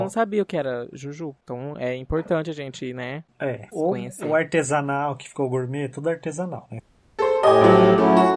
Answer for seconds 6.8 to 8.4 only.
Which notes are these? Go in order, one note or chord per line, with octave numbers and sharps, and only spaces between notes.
A4 C5
A2 G4 D#5 G#5
A1 F3 F#3
F#3 A3 C#4 E4
F#4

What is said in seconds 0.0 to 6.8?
Eu não sabia o que era Juju. Então é importante a gente, né? É, o, conhecer. o artesanal que ficou gourmet, tudo artesanal, né?